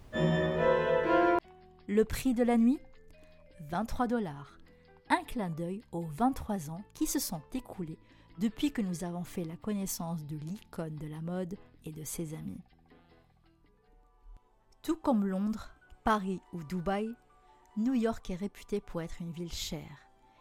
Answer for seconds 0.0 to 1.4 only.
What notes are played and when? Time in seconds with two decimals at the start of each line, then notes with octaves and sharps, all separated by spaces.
0.14 D#2 E3 F#3 D#5 A6
0.55 A4 B4 C5 E5
1.04 E4 F4 C5 F5